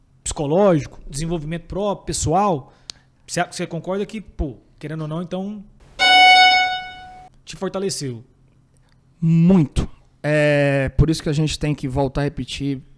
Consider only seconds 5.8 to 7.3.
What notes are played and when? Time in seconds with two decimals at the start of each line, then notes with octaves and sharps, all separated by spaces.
5.99 F#5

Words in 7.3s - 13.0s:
te fortaleceu? Muito. É por isso que a gente tem que voltar a repetir.